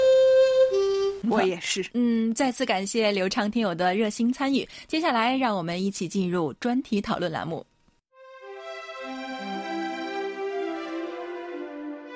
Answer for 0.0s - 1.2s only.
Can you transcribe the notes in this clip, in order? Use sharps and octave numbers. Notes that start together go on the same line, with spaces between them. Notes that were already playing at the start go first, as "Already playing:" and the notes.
Already playing: C5
G4